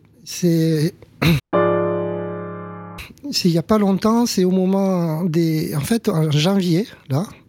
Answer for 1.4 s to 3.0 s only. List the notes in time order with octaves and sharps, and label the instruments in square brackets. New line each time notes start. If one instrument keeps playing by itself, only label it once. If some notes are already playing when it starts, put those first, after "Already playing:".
[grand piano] G#2 F3 G#3 D5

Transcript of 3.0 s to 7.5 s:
il y a pas longtemps, c'est au moment des. En fait, en janvier, là,